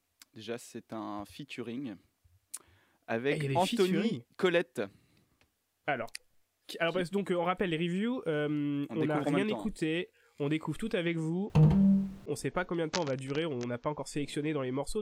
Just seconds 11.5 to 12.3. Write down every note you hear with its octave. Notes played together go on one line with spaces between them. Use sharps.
D#3
A3
G3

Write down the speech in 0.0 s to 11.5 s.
déjà, c'est un featuring avec il y a des Anthony. Colette. Alors, alors donc euh, on rappelle les reviews. euh, On n'a rien temps. écouté. On découvre tout avec vous.